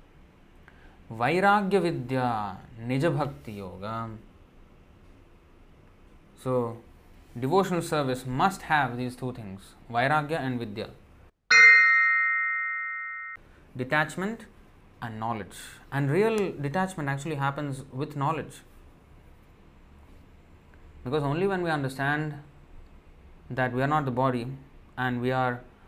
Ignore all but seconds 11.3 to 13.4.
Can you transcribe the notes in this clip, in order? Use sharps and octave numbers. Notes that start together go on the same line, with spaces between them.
E6 F#6 A#6 C7 D#7